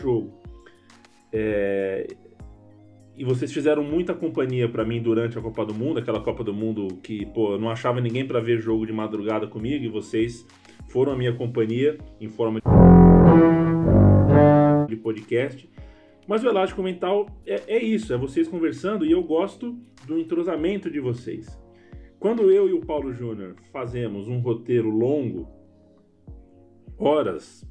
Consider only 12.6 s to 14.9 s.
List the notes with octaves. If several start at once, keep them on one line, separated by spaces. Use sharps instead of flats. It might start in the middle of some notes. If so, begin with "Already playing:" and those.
F1
E3
G1
D3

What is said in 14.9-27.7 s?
de podcast. Mas o Elástico Mental é, é isso, é vocês conversando e eu gosto do entrosamento de vocês. Quando eu e o Paulo Júnior fazemos um roteiro longo, horas